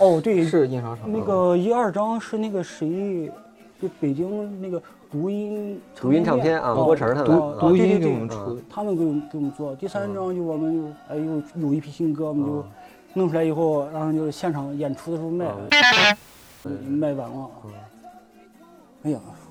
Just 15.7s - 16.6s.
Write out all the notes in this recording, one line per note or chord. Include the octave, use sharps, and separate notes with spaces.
D4
B3
A3
F#3
G#3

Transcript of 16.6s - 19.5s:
卖完了。哎呀，